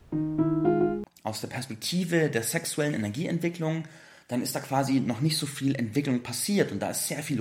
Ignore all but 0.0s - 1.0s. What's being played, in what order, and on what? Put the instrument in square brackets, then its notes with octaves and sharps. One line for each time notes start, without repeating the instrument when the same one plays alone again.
[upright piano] D#3 D#4
D#3 E4
G#3 F4
F4